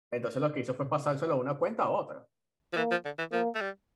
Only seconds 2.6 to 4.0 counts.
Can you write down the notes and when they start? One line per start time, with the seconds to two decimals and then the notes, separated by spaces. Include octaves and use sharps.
2.73 F3
2.77 E3 A#3
2.91 F3
3.05 D3
3.18 E3
3.32 F3 A#3
3.55 A3
3.61 G3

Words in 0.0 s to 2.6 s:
Entonces lo que hizo fue pasárselo de una cuenta a otra.